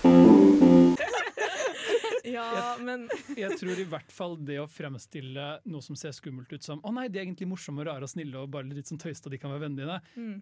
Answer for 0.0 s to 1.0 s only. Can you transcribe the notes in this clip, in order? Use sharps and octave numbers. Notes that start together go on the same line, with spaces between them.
F2
A2
G2
F2